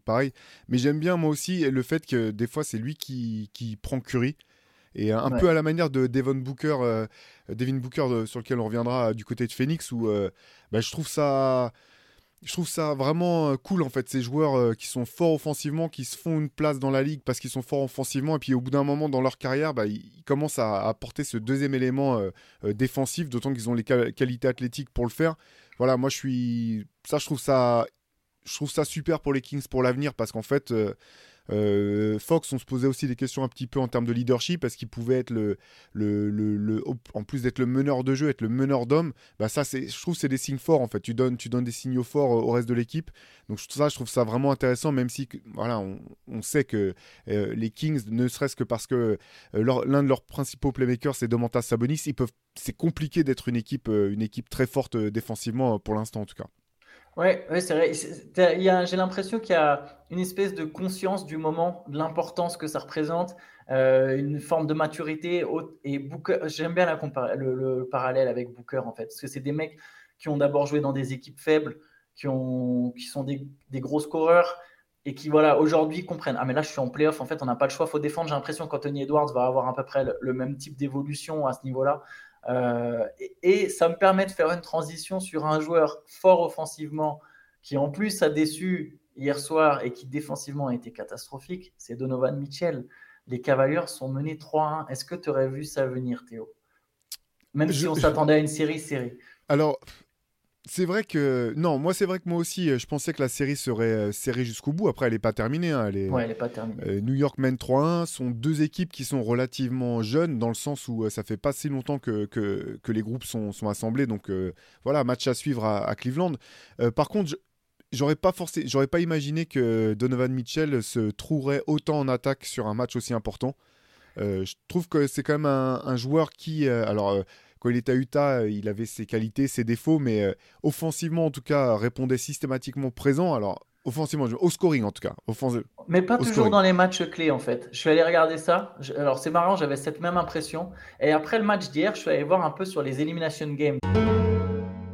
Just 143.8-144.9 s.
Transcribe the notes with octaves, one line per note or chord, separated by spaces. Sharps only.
F#2
A3
F#2